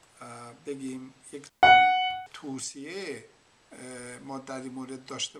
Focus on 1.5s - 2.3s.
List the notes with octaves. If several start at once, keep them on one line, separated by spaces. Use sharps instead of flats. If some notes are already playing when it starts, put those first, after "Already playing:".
F#5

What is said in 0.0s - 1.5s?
بگیم یک